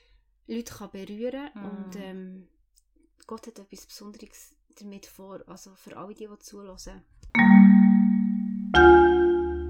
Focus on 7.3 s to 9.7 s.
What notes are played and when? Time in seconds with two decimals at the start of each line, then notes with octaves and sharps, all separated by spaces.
7.35 G3 A#3
8.74 D2 F4 G#5 G6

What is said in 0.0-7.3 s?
Leute kann berühren mhm. und ähm, Gott hat etwas Besonderes damit vor, also für alle, die, die zuhören.